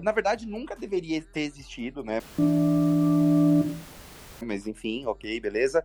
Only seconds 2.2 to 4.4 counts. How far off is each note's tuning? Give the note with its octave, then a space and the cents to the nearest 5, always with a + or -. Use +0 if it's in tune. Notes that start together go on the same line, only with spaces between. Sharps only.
E3 +0 D4 +0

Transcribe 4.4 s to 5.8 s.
Mas enfim, ok, beleza.